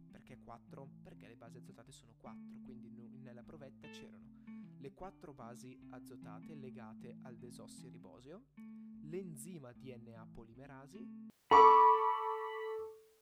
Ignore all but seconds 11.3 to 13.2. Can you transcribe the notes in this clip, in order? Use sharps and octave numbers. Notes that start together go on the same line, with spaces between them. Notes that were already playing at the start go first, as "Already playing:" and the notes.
A4 B5 C#6 D6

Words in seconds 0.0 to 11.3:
Perché 4? Perché le basi azotate sono 4, quindi nella provetta c'erano le quattro basi azotate legate al desossiribosio, l'enzima DNA polimerasi